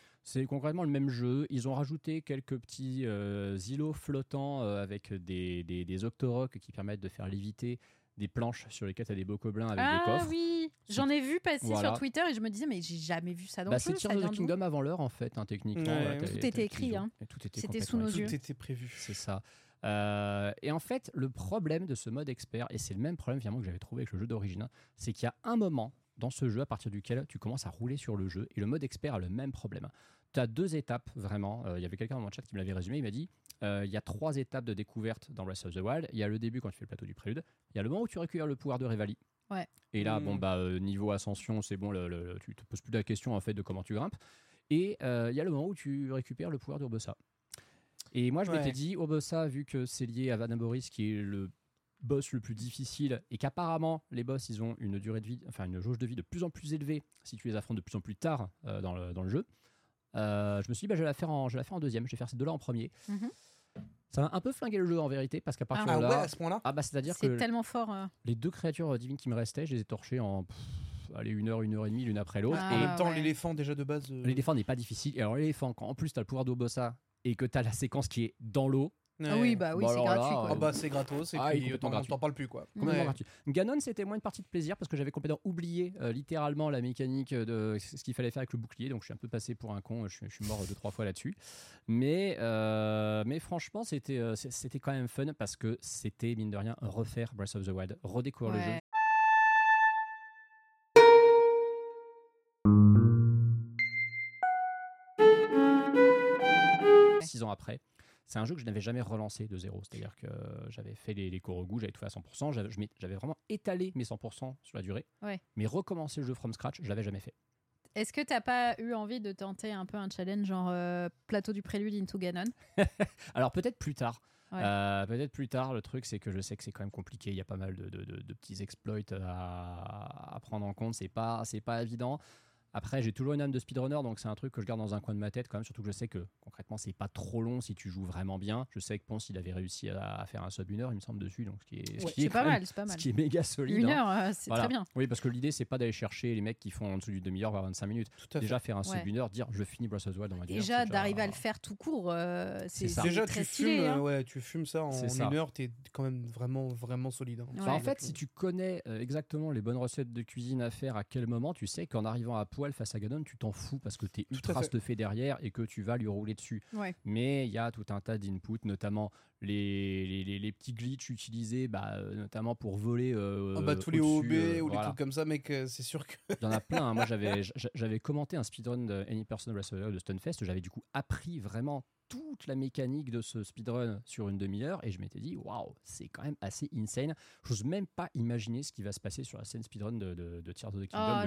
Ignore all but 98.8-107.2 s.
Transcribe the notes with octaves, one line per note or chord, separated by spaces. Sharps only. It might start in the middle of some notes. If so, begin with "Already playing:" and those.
A5
A#4
G#2
A#2
C7
F#5
A4
C#4
B4
G5
G#4